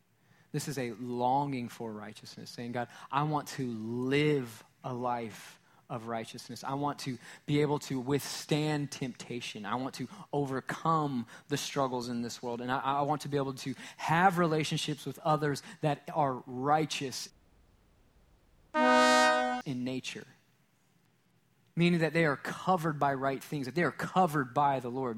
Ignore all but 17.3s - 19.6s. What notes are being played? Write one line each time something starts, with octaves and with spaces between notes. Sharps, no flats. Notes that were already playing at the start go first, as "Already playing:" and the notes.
B3 D#4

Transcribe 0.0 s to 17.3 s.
This is a longing for righteousness, saying, God, I want to live a life of righteousness. I want to be able to withstand temptation. I want to overcome the struggles in this world. And I, I, want to be able to have relationships with others that are righteous